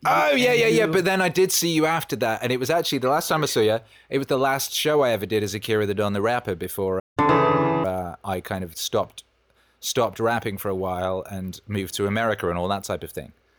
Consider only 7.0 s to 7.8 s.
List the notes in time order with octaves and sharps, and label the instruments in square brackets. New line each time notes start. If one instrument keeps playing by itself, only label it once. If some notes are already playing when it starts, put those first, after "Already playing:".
[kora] D3
[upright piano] C#3 [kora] E3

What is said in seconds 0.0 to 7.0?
oh and yeah, yeah, yeah. But then I did see you after that, and it was actually the last time I saw you. It was the last show I ever did as Akira the Don the rapper before